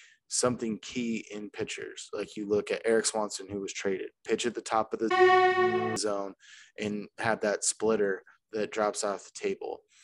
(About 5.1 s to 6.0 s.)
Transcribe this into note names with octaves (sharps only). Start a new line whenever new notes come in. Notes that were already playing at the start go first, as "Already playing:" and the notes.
Already playing: F#4
A2 E3 A3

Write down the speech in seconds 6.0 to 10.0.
zone and have that splitter that drops off the table.